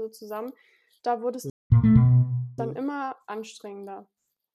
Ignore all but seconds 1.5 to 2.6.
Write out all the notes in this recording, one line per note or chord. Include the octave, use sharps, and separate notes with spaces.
A#2
A3
B2